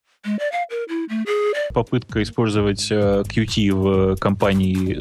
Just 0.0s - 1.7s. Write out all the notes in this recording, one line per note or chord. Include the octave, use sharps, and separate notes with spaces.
G#3
D5
F5
A#4
E4
A3
G#4
D5